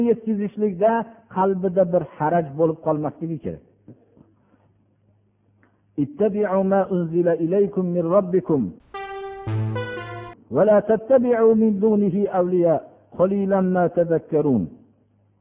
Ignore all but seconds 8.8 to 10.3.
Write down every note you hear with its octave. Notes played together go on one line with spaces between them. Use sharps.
G4
A2
B4
F4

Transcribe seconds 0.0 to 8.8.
yetkazishlikda qalbida bir haraj bo'lib qolmasligi kerak اتبعوا ما أنزل إليكم من ربكم